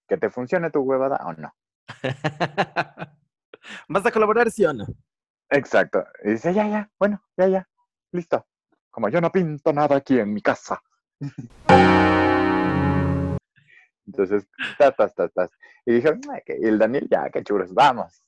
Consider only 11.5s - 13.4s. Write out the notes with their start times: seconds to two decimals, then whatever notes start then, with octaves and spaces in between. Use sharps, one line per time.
11.69 F#2 D#4 C5 G5
12.64 F2 C#3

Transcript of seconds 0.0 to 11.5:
¿Que te funcione tu huevada o no? ¿Vas a colaborar, sí o no? Exacto. Y dice, ya, ya, bueno, ya, ya, listo. Como yo no pinto nada aquí en mi casa.